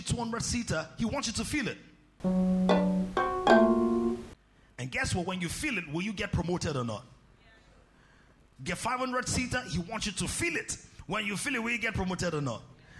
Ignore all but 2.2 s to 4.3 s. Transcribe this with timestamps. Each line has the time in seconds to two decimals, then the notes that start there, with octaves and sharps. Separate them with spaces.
2.24 F#3
2.69 D4 B4
3.17 C4 F#4
3.47 A3 A#3 F4 F#4 G#5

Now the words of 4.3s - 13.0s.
And guess what? When you feel it, will you get promoted or not? Get 500 seater, He wants you to feel it. When you feel it, will you get promoted or not?